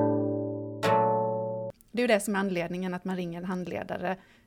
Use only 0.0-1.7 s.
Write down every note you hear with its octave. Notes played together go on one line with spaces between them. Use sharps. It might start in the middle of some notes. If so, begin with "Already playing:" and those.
Already playing: A2 G3 D4 G4
A#2 F#3 A3